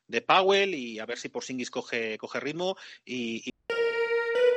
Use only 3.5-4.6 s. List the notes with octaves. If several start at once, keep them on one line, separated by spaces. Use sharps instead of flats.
A#4
B4